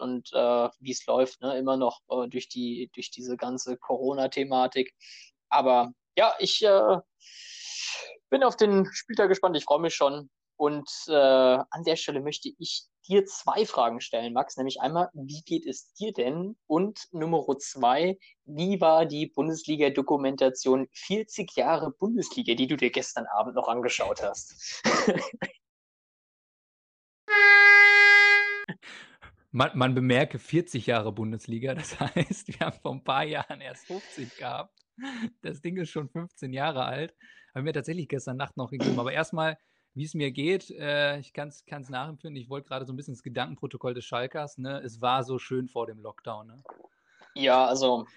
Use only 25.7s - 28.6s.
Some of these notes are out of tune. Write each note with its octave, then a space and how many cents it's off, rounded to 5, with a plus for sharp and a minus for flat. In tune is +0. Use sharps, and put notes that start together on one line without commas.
G#4 -35